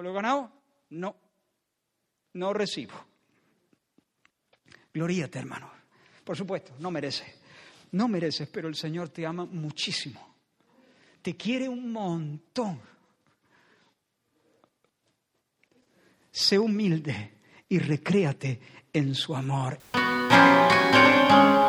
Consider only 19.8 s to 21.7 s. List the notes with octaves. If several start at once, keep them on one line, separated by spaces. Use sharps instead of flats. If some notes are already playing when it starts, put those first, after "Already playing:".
B3 F#4
F3 F#3 C#4 E4 F4 G4
F#4 G#5
C4 D4 F4 C#5 G5
D4
G#3 C#4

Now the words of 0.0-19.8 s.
lo he ganado? No, no recibo. Gloríate, hermano. Por supuesto, no mereces. No mereces, pero el Señor te ama muchísimo. Te quiere un montón sé humilde y recréate en su amor.